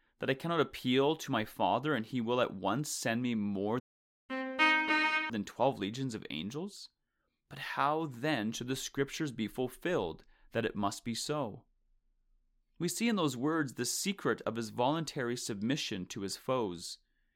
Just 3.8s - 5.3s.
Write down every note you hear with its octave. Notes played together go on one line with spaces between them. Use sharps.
C4
D#4
D#4